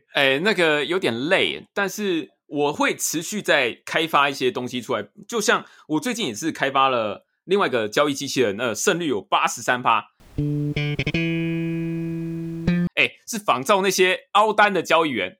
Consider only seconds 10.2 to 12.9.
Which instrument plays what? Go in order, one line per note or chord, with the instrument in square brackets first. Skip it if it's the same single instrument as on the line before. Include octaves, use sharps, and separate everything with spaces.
[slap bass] D3
D3
C3
D3
E3
F3